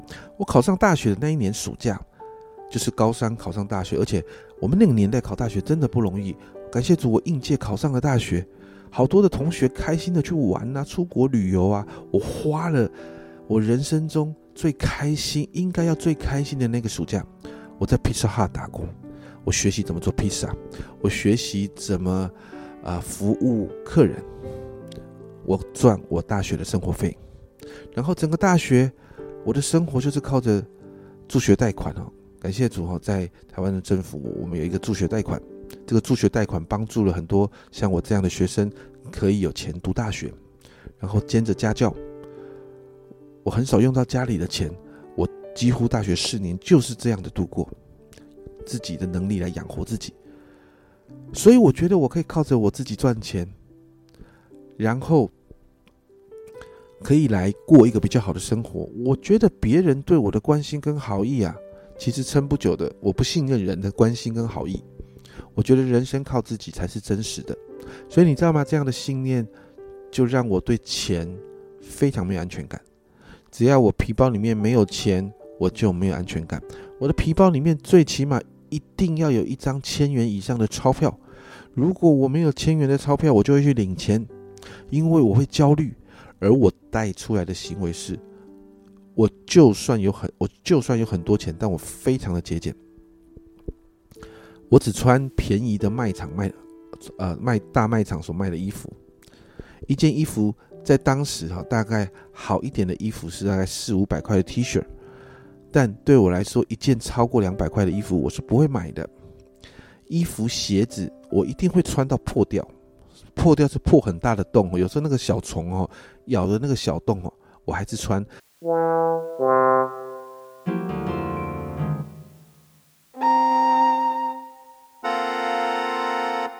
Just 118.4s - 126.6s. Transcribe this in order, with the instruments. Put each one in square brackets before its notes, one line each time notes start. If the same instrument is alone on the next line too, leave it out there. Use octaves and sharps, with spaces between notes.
[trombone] E3
C3
[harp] F3 F#3 A#3 E4 G4
D2
F2 C6 E7
D7
D3 D#3 G#3
[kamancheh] C4 A#5
[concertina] A#3 C4 F4 A4 F#5 A#5